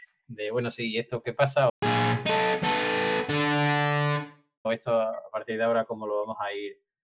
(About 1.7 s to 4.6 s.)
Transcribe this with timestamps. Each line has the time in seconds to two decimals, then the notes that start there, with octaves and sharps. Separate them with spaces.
1.83 A#2 G#4
2.26 D#4 A4
2.63 B3 A4
3.29 D4 A4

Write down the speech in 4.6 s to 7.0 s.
O esto a partir de ahora, ¿cómo lo vamos a ir